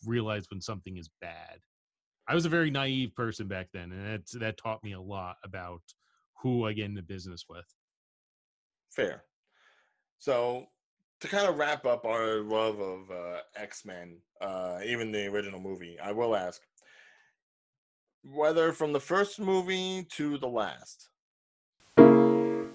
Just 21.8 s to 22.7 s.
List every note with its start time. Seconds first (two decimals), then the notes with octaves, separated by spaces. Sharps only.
21.97 C#3 A#3 E4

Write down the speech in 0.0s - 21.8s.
realize when something is bad i was a very naive person back then and that's, that taught me a lot about who i get into business with Fair. So to kind of wrap up our love of uh, X Men, uh, even the original movie, I will ask whether from the first movie to the last,